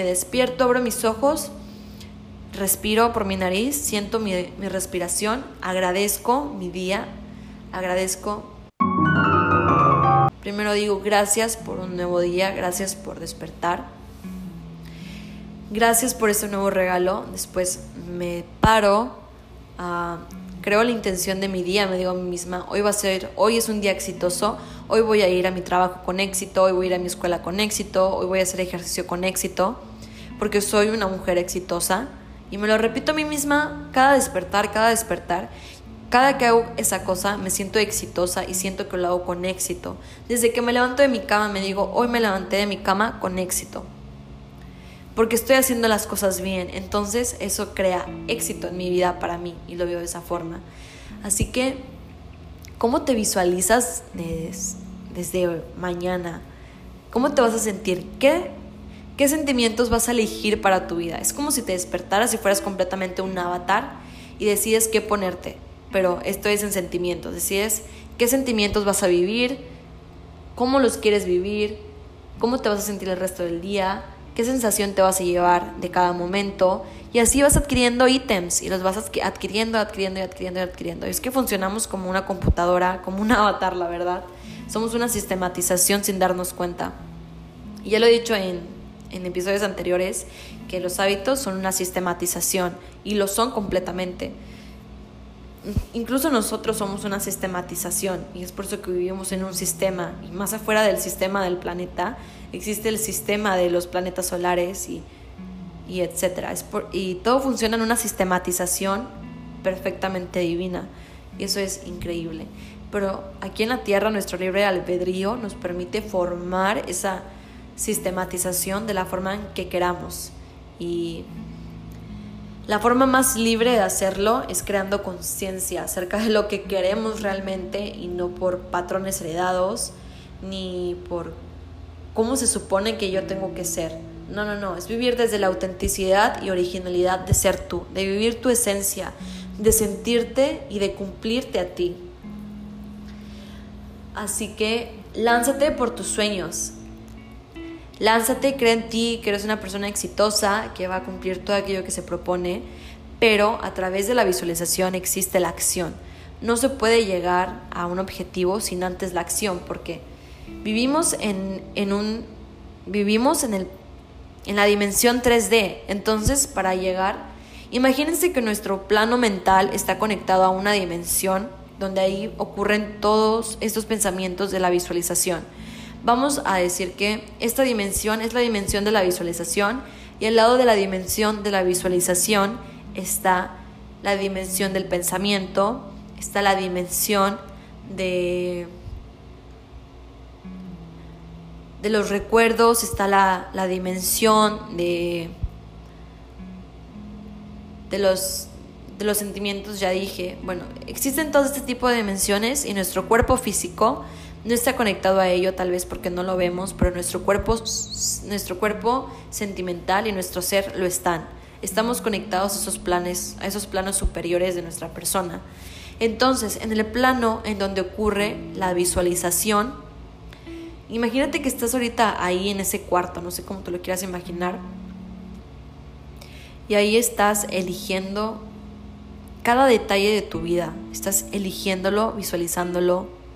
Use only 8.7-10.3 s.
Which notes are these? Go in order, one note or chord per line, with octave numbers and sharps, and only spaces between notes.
F#2 C#6
D#3
F#6
G2 F6
E6
F3 D#6
E2 D#6
C#3 D6
D6
C#3 C#6
A#2 G5